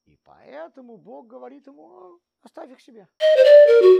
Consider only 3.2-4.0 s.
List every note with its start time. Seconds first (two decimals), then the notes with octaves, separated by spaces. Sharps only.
3.21 D#5
3.36 C5
3.44 D5
3.67 A#4
3.82 F#4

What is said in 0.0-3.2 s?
И поэтому Бог говорит ему, оставь их себе.